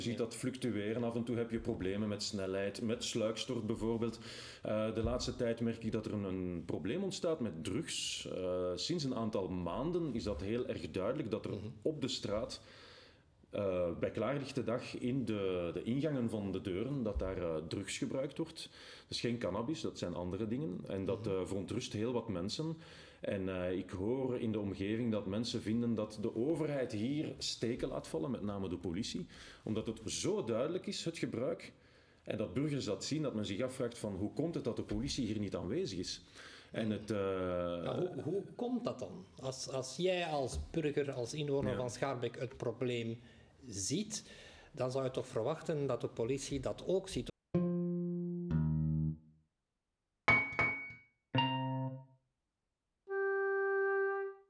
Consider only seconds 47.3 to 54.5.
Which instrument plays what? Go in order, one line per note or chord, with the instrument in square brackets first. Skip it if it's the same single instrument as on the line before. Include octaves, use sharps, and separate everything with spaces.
[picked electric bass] F3
D#2
[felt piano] C#7
C#7
[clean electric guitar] C3 A#5
[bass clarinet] G4